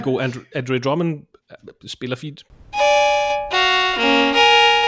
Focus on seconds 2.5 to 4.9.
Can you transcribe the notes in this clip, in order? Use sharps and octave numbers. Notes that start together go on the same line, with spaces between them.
D5 G#5
F#4 F5
A#3 C#4
A#4 G#5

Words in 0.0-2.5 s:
god. Andre, Andre Drummond øh, spiller fint.